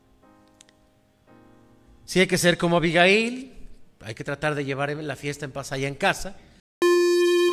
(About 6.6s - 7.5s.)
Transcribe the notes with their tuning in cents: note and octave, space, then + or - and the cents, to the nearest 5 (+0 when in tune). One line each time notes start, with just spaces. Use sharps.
F4 +5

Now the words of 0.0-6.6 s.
Si hay que ser como Abigail, hay que tratar de llevar la fiesta en paz allá en casa,